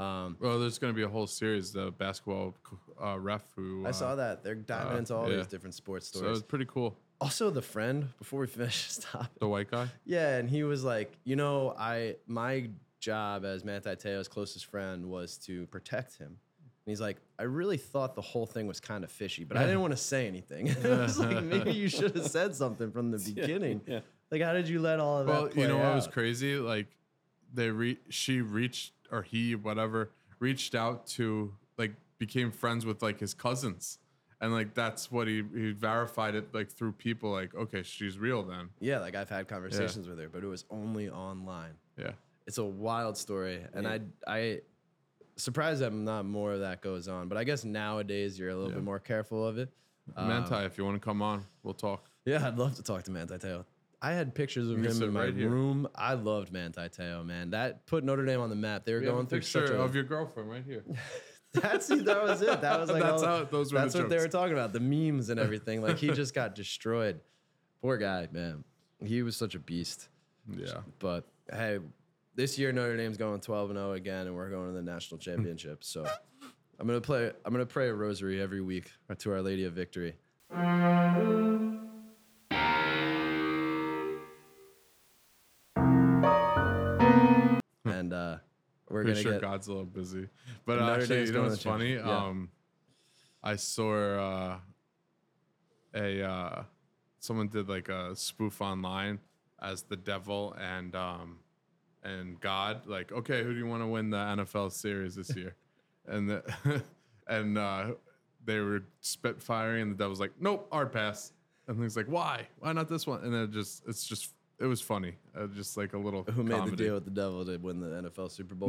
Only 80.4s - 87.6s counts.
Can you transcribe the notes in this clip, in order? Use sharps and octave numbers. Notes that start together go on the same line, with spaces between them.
F3
A3
G4 A#4
C2 F2
C#5 D5 A#5 D#6
F#1 F#6
C3 A#3 B3 A#5